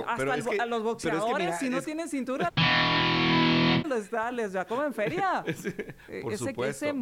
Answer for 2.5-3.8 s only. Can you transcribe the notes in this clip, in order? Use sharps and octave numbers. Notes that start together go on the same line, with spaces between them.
B2 E3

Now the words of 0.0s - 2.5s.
hasta pero es que- a los pero es que boxeadores, mira, si no tienen cintura,